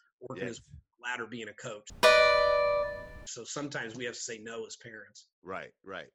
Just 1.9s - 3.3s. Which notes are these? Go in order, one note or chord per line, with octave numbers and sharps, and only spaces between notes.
B4 D5 D#5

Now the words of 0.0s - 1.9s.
working Yes. his ladder being a coach.